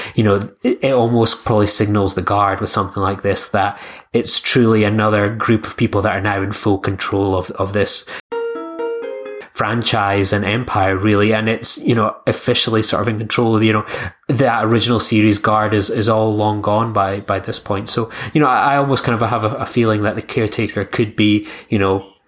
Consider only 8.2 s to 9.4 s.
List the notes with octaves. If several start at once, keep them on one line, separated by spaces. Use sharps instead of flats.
A#4
E4
A#4
G#4 C5
G#4